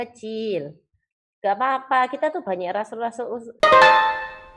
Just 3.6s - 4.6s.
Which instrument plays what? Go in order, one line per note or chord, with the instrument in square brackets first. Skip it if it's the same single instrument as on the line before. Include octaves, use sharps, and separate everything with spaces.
[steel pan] D#5
C5
A5